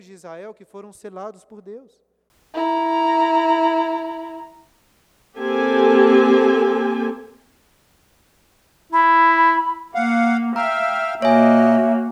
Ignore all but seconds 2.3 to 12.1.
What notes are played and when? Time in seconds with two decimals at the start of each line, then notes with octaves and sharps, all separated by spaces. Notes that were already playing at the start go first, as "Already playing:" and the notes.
2.54 E4 A#5
5.37 A#3 C4 G4 A4 G#5
8.92 E4 B5
9.95 A#3 F5 F#5
10.56 E5 F5 G5 A#5 F6
11.22 A#2 A#3 F#4 C#5 D#5 E5 G#5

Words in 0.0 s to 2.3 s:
de Israel que foram selados por Deus.